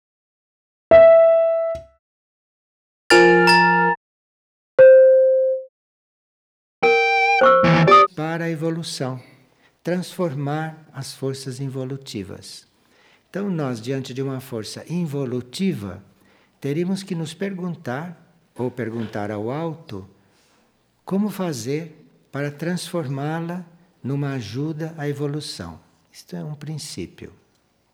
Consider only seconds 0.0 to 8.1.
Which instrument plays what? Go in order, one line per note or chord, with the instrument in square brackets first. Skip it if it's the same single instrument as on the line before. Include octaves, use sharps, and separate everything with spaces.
[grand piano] E5
[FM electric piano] F3 A#4 F6 [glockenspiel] G#5 A6
[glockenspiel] A#5 A6
[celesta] C5
[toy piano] A#4 [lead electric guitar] G5
[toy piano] C5 C#6 E6
[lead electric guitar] D#2 E3
[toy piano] G4 D#6 [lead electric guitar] D5